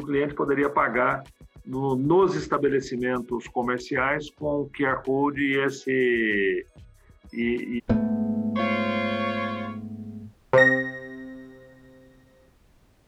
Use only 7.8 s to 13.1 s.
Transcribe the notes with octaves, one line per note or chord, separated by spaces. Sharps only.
G#2 A3 B3
F4 C5 C#5
C3 A#6